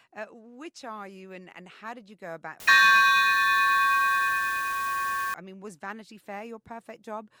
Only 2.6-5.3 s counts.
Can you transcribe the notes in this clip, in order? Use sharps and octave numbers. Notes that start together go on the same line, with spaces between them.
C#6 G6 A6 A#6 D#7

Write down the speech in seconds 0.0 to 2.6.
Uh, which are you, and and how did you go about?